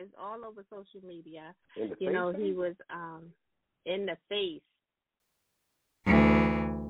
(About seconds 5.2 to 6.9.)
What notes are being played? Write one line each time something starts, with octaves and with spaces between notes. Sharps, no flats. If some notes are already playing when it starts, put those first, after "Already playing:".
D2 E3